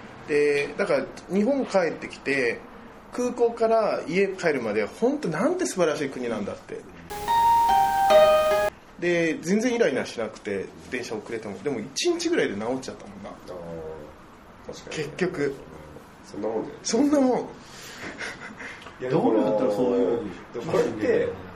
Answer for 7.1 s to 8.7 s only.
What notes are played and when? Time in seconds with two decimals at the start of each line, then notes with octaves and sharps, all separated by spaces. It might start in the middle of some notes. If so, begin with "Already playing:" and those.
Already playing: G#4
7.28 A#5
7.69 G5
8.10 D#5
8.51 G#4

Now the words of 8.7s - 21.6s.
で全然イライラしなくて電車遅れても。でも1日ぐらいで治っちゃったもんな。あー確かに。結局。そんなもんだよね。そんなもん。いやどうやったらそういうこれって